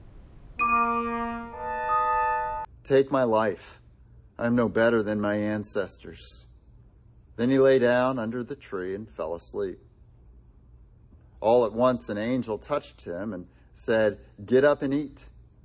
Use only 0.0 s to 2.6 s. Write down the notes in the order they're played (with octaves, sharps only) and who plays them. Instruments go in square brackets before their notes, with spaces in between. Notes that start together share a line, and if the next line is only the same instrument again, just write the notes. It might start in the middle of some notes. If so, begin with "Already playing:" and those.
[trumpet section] A#3 [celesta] D6 D#7
[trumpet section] B4 D#5 A5
[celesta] D#6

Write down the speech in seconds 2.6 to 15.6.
Take my life. I'm no better than my ancestors. Then he lay down under the tree and fell asleep. All at once an angel touched him and said, Get up and eat.